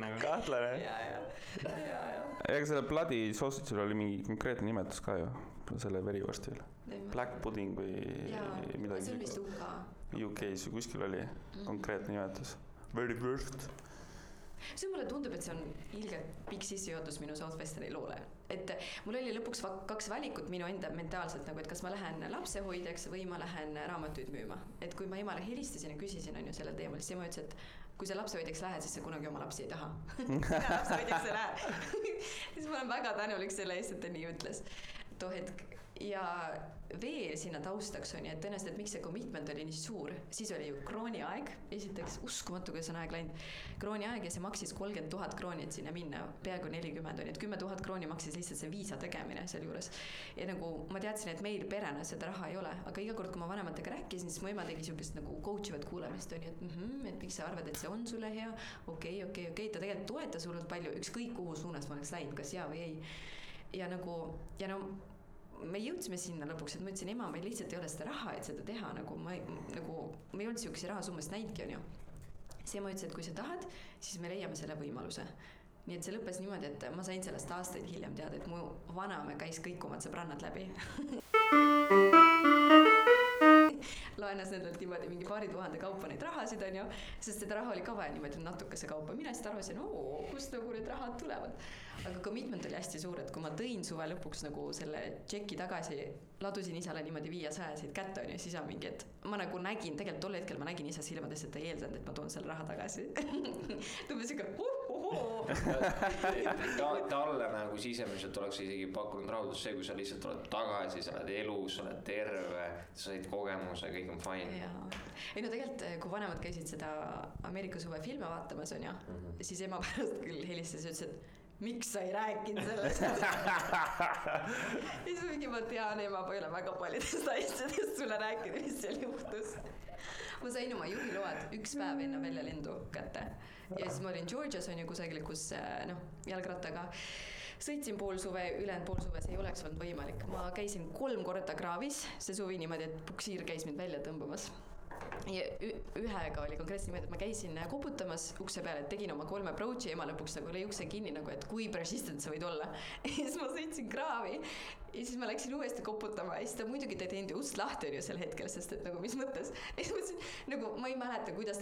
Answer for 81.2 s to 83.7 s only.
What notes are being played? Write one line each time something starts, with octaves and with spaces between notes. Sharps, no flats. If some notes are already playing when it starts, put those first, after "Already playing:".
A4
D4
G3
E4
D4
D#4
A4
B4
D#4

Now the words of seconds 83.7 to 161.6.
laenas nendelt niimoodi mingi paari tuhande kaupa neid rahasid, onju, sest seda raha oli ka vaja niimoodi natukese kaupa. mina lihtsalt arvasin, oo, kust nagu need rahad tulevad. aga commitment oli hästi suur, et kui ma tõin suve lõpuks nagu selle tšeki tagasi, ladusin isale niimoodi viiesajaseid kätte, onju, siis isa mingi, et ma nagu nägin, tegelikult tol hetkel ma nägin isa silmades, et ta ei eeldanud, et ma toon selle raha tagasi. ta umbes siuke, oo. ta, talle nagu sisemiselt oleks isegi pakkunud rahuldust see, kui sa lihtsalt oled tagasi, sa oled elus, sa oled terve, sa said kogemuse, kõik on fine. ei no tegelikult, kui vanemad käisid seda Ameerika suve filme vaatamas, onju, siis ema pärast küll helistas ja ütles, et miks sa ei rääkinud sellest. ja siis mingi ma tean, ema, ma ei ole väga paljudest asjadest sulle rääkinud, mis seal juhtus. ma sain oma juhiload üks päev enne väljalendu kätte. Ja siis ma olin Georgias on ju kusagil, kus äh, noh, jalgrattaga. Sõitsin pool suve, ülejäänud pool suve see ei oleks olnud võimalik, ma käisin kolm korda kraavis. See suvi niimoodi, et puksiir käis mind välja tõmbamas ühega oli konkreetselt niimoodi, et ma käisin koputamas ukse peale, tegin oma kolme approach'i, ema lõpuks nagu lõi ukse kinni nagu, et kui persistent sa võid olla. ja siis ma sõitsin kraavi ja siis ma läksin uuesti koputama ja siis ta muidugi ta ei teinud ju ust lahti onju sel hetkel, sest et nagu mis mõttes. ja siis ma ütlesin nagu ma ei mäleta, kuidas